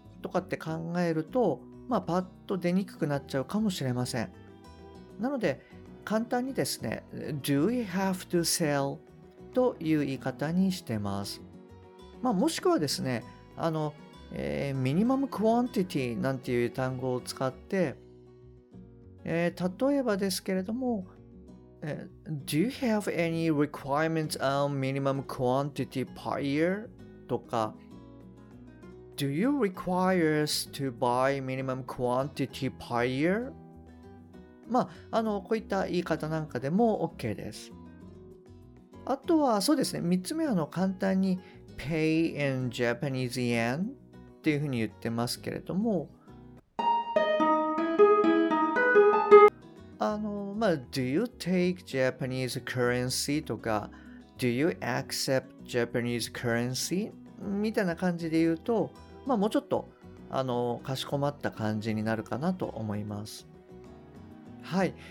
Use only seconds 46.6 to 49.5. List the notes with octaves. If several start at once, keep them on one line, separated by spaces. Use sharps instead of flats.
A#5
D#5
D#4
E4
G#4
E4
D#4
B4
G#4
A5
G#4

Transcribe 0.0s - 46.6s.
とかって考えると、まあ、パッと出にくくなっちゃうかもしれません。なので、簡単にですね、do we have to sell? という言い方にしてます。まあ、もしくはですね、あの、えー、 minimum quantity なんていう単語を使って、えー、例えばですけれども、え、Do you have any requirements on minimum quantity per year? とか Do you require us to buy minimum quantity per year? まあ、あの、こういった言い方なんかでも OK です。あとは、そうですね、三つ目はあの簡単に pay in Japanese yen っていうふうに言ってますけれども、